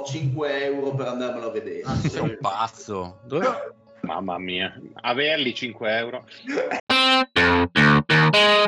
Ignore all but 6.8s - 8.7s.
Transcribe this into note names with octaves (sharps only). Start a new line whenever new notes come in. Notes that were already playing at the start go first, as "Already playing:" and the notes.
C4
F2
D2
D#2
G#3